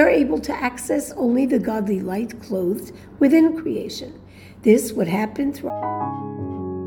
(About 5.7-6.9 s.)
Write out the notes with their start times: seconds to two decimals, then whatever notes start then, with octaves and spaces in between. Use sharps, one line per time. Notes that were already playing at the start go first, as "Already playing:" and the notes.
Already playing: G#2 D#5 G#5
5.81 G#2 F#5 B5
6.00 C#3 G#5 C#6
6.19 G#3
6.38 F#2
6.57 F#3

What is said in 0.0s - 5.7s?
are able to access only the godly light clothed within creation. This would happen through